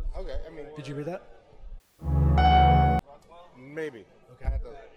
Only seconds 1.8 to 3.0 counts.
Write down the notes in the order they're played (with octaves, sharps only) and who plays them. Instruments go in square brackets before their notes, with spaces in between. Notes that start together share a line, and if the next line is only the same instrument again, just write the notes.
[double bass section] D2 C#3 E3
[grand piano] F#5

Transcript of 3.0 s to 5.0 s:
maybe. Okay. I have to,